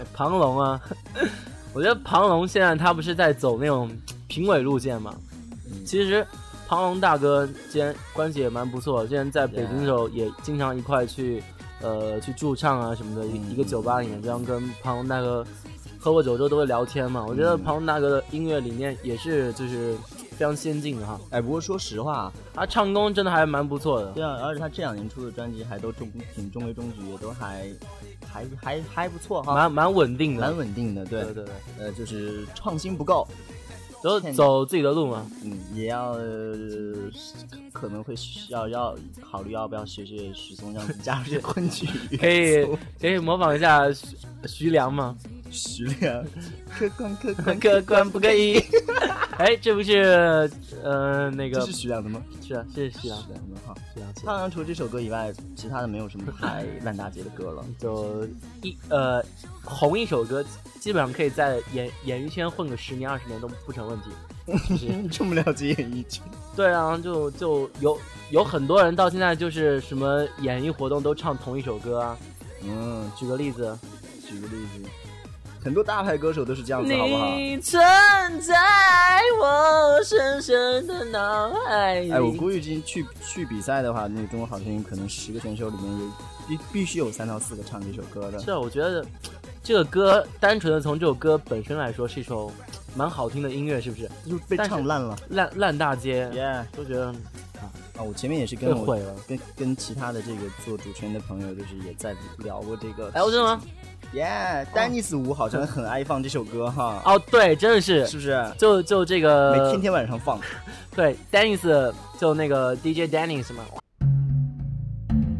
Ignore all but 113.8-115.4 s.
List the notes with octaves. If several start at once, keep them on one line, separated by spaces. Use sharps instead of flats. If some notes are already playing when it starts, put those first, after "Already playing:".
C#3
B3
A1
D2
E2